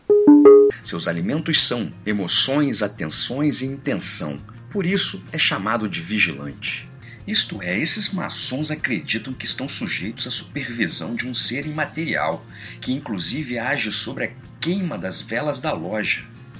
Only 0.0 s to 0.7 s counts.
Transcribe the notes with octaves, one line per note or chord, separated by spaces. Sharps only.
G#4
D4
G#4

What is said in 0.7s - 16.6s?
Seus alimentos são emoções, atenções e intenção. Por isso é chamado de vigilante. Isto é, esses maçons acreditam que estão sujeitos à supervisão de um ser imaterial, que inclusive age sobre a queima das velas da loja,